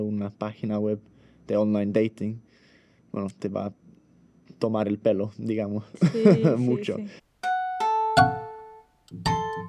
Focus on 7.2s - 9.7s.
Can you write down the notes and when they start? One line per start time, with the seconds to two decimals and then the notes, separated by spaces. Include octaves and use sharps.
7.43 F#5
7.80 A4
8.17 F5 F#5 C#6
9.26 A4 A#5 C6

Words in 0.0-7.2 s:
a una página web de online dating, bueno, te va a tomar el pelo, digamos, mucho.